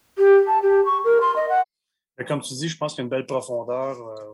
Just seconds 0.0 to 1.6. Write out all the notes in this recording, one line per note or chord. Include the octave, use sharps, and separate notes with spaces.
G4
A5
G4
C#6
A#4
C6
D#5
F#5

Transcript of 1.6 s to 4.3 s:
Comme tu dis, je pense qu'il y a une belle profondeur